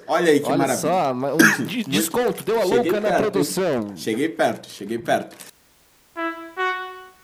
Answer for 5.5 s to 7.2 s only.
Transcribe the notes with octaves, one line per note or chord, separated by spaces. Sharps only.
E4
F#4